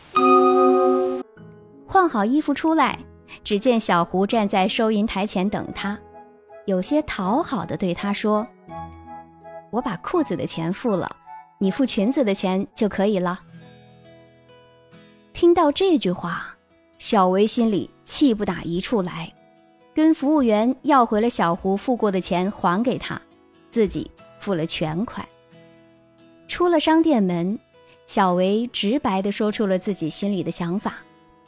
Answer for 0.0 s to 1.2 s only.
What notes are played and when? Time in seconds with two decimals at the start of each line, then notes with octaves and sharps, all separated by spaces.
0.16 C4 F#4 D#6